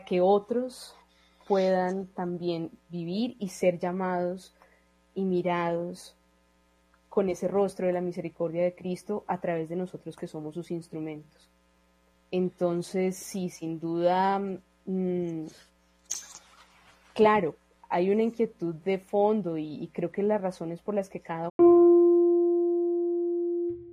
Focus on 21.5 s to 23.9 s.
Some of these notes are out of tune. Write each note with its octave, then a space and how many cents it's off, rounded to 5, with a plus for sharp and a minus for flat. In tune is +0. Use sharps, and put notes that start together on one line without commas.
F4 -15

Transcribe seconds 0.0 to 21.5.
que otros puedan también vivir y ser llamados y mirados con ese rostro de la misericordia de Cristo a través de nosotros que somos sus instrumentos. Entonces, sí, sin duda, mmm, claro, hay una inquietud de fondo y, creo que las razones por las que cada